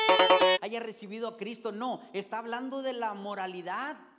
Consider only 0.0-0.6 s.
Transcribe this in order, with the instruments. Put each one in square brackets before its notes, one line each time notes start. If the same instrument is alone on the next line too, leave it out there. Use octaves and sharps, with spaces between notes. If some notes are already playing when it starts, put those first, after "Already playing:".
Already playing: [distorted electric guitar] A4
[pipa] F#3
F#3
F#3
[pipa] F#3 [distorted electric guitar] F#4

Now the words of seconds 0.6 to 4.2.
haya recibido a Cristo, no, está hablando de la moralidad,